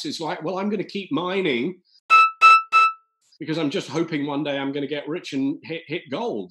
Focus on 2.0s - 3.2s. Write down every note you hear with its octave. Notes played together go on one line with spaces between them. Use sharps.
E6
E6
E6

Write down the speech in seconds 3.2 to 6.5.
because I'm just hoping one day I'm going to get rich and hit, hit gold.